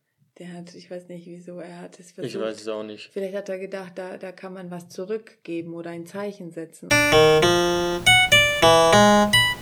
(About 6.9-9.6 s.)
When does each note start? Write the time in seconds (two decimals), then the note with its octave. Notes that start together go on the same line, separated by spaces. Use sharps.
6.91 D4
7.12 D#3
7.43 F3
8.07 F#5
8.32 D5
8.63 E3
8.93 G#3
9.33 B5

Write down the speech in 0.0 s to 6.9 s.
Der hat, ich weiß nicht wieso, er hat es versucht. Ich weiß es auch nicht. Vielleicht hat er gedacht, da, da kann man was zurückgeben oder ein Zeichen setzen.